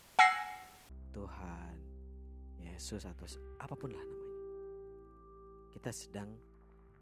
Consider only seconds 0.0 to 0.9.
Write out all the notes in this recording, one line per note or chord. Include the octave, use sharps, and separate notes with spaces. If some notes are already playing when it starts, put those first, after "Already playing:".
F#5 G#5 E6 A#6 C7 C#7